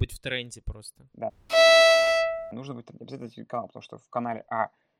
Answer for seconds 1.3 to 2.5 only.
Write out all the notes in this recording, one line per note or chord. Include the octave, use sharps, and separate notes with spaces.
E5